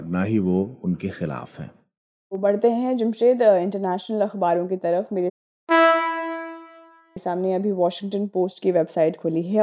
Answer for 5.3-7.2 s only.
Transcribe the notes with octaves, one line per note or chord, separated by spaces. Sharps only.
E4